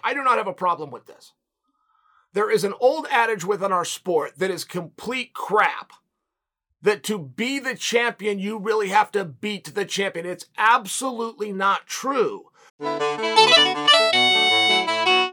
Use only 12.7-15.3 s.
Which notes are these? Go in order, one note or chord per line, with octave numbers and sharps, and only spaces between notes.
D3 B3 E4
D3
A3 E4
D2 A4
B4
E5
D3 B3 D5
F#4
D3
D5
A3 D4 E5
B2 F#5
F#3 A3 D4
A2
F#3 A3 E4
A2 E4
F#3 B3 E4 F#4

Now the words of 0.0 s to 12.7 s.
I do not have a problem with this. There is an old adage within our sport that is complete crap. That to be the champion, you really have to beat the champion. It's absolutely not true.